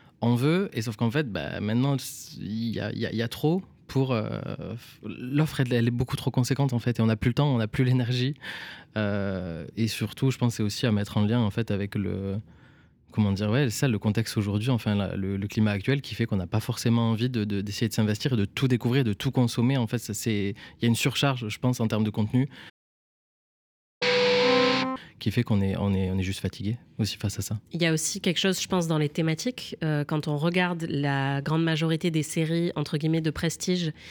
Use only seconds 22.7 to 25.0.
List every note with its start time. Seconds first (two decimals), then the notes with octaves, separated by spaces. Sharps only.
24.02 G2 C#3 B4
24.42 C4